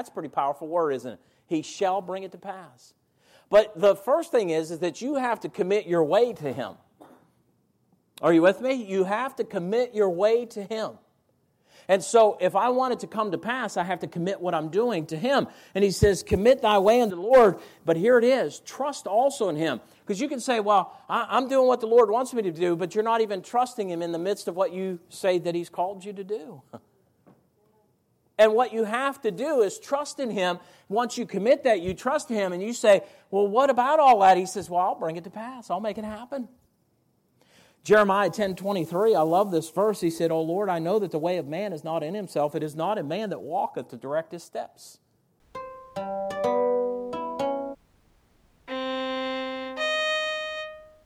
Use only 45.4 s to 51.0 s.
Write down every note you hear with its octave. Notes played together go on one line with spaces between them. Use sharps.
C5
G3
D5
B3
E4
C#4
C4
D#5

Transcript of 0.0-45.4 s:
That's a pretty powerful word, isn't it? He shall bring it to pass. But the first thing is, is that you have to commit your way to him. Are you with me? You have to commit your way to him. And so, if I want it to come to pass, I have to commit what I'm doing to Him. And He says, Commit thy way unto the Lord. But here it is trust also in Him. Because you can say, Well, I'm doing what the Lord wants me to do, but you're not even trusting Him in the midst of what you say that He's called you to do. And what you have to do is trust in Him. Once you commit that, you trust Him, and you say, Well, what about all that? He says, Well, I'll bring it to pass. I'll make it happen. Jeremiah 10 23, I love this verse. He said, O Lord, I know that the way of man is not in himself. It is not in man that walketh to direct his steps.